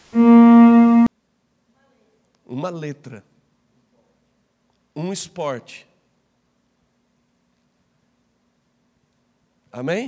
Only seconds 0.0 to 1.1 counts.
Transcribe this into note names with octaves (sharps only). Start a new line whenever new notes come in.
A#3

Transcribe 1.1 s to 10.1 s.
uma letra, um esporte. Amém?